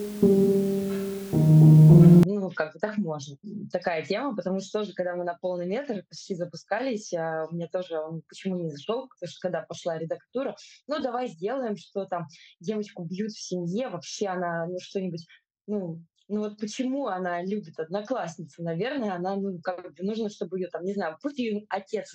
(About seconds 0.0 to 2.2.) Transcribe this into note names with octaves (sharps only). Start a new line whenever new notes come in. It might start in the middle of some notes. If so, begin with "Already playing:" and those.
Already playing: G#3
G3
D#3
D#3
F3